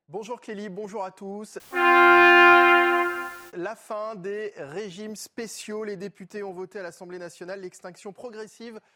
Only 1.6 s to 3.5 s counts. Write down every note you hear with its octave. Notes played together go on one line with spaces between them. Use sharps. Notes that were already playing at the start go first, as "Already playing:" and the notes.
C4 F4